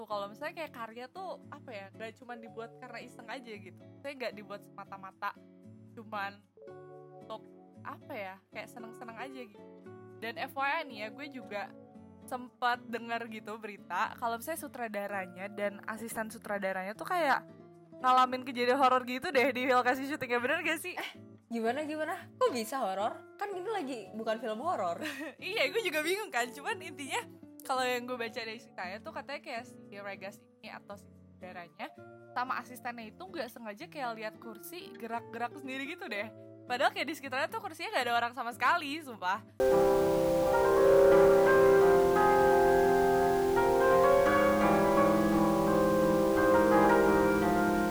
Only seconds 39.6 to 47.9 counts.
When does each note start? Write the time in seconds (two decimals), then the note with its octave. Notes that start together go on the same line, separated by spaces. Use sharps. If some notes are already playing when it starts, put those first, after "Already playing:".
Already playing: C3
39.70 E3 G3
40.06 C3
40.41 E3 G3
40.53 A#4
40.64 C5
40.76 C3 C#5
41.11 E3 G3
41.45 C3 C5
41.81 F3
42.15 C3 G#4
42.51 F3
42.85 C3
43.21 F3
43.56 C3 A#4
43.80 C5
43.91 F3
44.03 C#5
44.26 G#2 C#5
44.61 E3 G3
44.96 G#2 C#5
45.32 E3 G3
45.66 G#2 C5
46.02 E3 G3
46.36 G#2 C5
46.54 A#4
46.71 E3 G3 G#4
46.89 A#4
47.06 G#2
47.42 F3